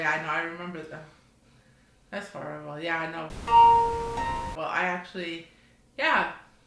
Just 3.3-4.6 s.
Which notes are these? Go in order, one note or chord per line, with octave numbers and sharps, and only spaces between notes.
A#3 A#4 A#5
A3 C4 A#5